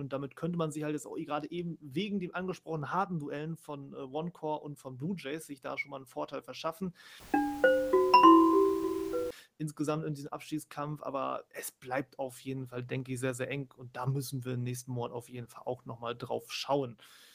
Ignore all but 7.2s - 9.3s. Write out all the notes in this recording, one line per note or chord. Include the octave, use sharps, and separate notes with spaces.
D4
C5
F#4
B5
E4 C6
G4
F#4
B4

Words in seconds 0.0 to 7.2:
Und damit könnte man sich halt jetzt auch gerade eben wegen den angesprochenen harten Duellen von äh, OneCore und von Blue Jays sich da schon mal einen Vorteil verschaffen.